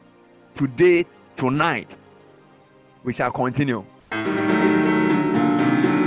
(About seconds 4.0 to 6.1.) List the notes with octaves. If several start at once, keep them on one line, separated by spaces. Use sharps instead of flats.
A2
D#3 G3
D#3 G3
F#3 A3
D#3 G3
F#3 A3
D3 F#3
A#2 D3
C3 D#3
D3 F#3